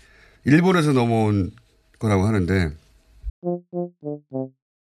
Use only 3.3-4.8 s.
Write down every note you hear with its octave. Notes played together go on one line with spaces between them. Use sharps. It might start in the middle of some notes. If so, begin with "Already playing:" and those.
F3
F3
D3
C3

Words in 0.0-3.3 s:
일본에서 넘어온 거라고 하는데